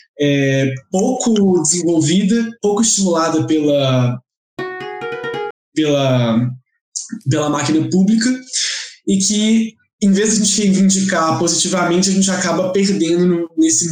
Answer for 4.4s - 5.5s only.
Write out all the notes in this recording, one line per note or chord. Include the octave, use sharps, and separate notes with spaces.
F#4
G#4
A#4
B4
A#4
G#4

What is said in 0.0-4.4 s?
é, pouco desenvolvida, pouco estimulada pela,